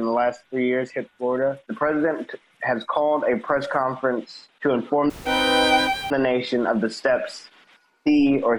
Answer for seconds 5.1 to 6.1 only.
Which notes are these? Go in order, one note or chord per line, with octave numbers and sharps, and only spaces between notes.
C4 D#4 B4 G5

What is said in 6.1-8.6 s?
the nation of the steps he or